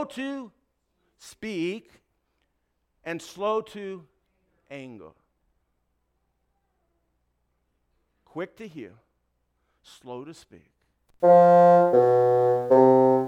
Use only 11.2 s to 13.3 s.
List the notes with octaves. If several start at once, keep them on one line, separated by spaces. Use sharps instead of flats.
F3
B2
C3